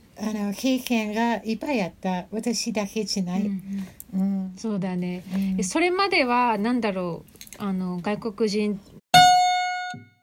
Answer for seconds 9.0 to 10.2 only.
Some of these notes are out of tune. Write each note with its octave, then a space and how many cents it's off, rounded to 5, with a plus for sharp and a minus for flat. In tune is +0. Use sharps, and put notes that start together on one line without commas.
F#5 -35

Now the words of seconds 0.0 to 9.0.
あの経験がいっぱいあった。私だけじゃない、うんうん、そうだね、うん、それまでは何だろう？あの外国人